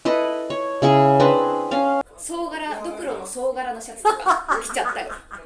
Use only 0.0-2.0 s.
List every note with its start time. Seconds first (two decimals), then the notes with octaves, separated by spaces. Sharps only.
0.05 E4 A4 B4 D#5
0.50 C#5
0.82 C#3 E4 G#4 C#6
1.20 C4 D4 G#4 B4
1.71 C#4 F5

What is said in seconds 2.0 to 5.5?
総柄ドクロの総柄のシャツとか着ちゃったり